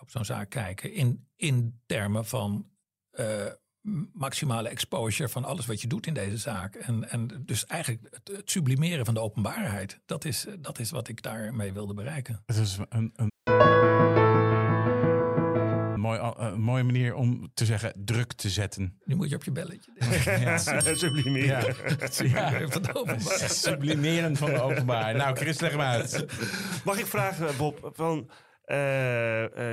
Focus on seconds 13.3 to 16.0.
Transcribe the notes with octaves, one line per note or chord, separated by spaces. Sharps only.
A2 B4
E3 C#5
B4
A2
E3
A2 A4
E3
A2
E3
A2 B3
E3
A2
E3
A2 E4
E3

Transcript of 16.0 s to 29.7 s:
mooi, een mooie manier om te zeggen druk te zetten. Nu moet je op je belletje. Sublimeren. Ja. Van de openbaarheid. Sublimeren van de openbaarheid. Nou, Chris, leg hem uit. Mag ik vragen, Bob, van, eh,